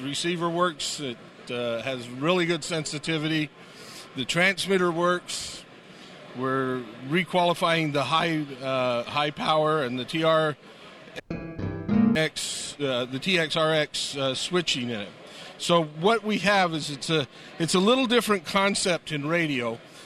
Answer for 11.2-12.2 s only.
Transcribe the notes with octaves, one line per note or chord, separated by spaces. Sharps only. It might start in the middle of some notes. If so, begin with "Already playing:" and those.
E3
G2 E3
A2 D3 G#3 A#3